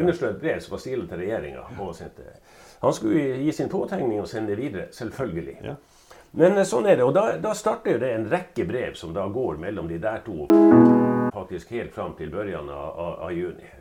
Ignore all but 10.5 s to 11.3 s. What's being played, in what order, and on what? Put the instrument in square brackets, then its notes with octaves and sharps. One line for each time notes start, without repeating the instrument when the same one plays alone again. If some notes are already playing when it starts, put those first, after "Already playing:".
Already playing: [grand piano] G#3 [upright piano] E4
[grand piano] B2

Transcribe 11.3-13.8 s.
faktisk helt fram til børjan av, av, av, juni.